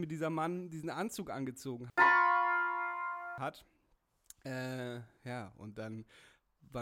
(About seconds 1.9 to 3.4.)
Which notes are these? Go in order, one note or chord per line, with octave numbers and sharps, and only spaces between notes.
F4 A#5 B5 C#6